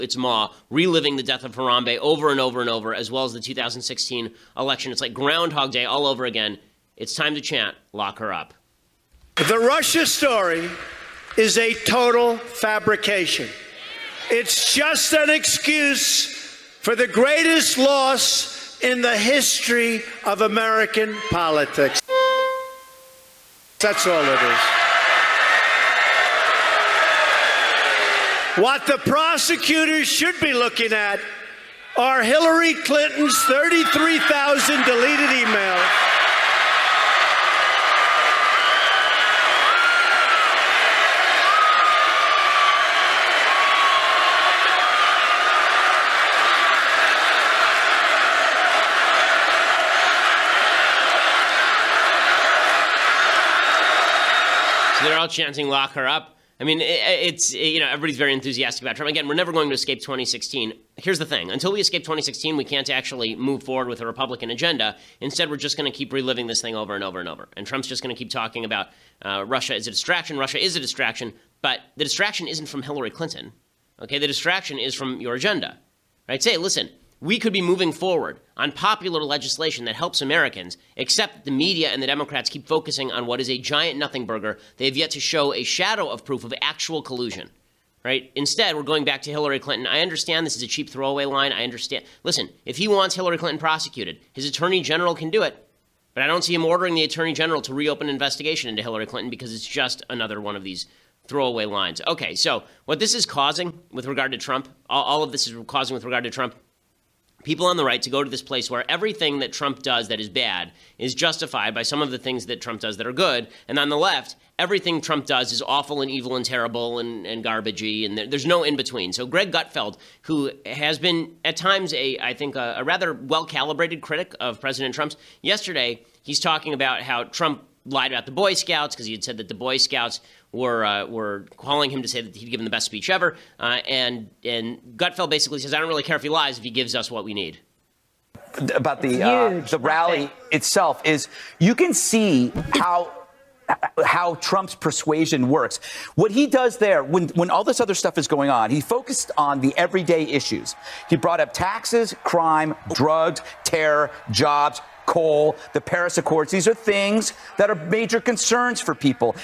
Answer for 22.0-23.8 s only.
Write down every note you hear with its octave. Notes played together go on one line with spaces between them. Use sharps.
C5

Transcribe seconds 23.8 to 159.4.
That's all it is. What the prosecutors should be looking at are Hillary Clinton's 33,000 deleted emails they're chanting "lock her up." I mean, it's you know everybody's very enthusiastic about Trump. Again, we're never going to escape 2016. Here's the thing: until we escape 2016, we can't actually move forward with a Republican agenda. Instead, we're just going to keep reliving this thing over and over and over. And Trump's just going to keep talking about uh, Russia is a distraction. Russia is a distraction, but the distraction isn't from Hillary Clinton. Okay, the distraction is from your agenda. Right? Say, listen, we could be moving forward on popular legislation that helps Americans, except the media and the Democrats keep focusing on what is a giant nothing burger. They have yet to show a shadow of proof of actual collusion. Right? Instead, we're going back to Hillary Clinton. I understand this is a cheap throwaway line. I understand. Listen, if he wants Hillary Clinton prosecuted, his attorney general can do it. But I don't see him ordering the attorney general to reopen an investigation into Hillary Clinton because it's just another one of these throwaway lines. Okay, so what this is causing with regard to Trump, all, all of this is causing with regard to Trump people on the right to go to this place where everything that Trump does that is bad is justified by some of the things that Trump does that are good. And on the left, everything Trump does is awful and evil and terrible and, and garbagey, and there, there's no in between. So Greg Gutfeld, who has been at times a, I think, a, a rather well calibrated critic of President Trump's, yesterday he's talking about how Trump lied about the Boy Scouts because he had said that the Boy Scouts were uh, were calling him to say that he'd given the best speech ever. Uh, and and Gutfeld basically says, I don't really care if he lies if he gives us what we need. About the uh, the rally itself is you can see how how Trump's persuasion works. What he does there, when, when all this other stuff is going on, he focused on the everyday issues. He brought up taxes, crime, drugs, terror, jobs, coal, the Paris Accords. These are things that are major concerns for people.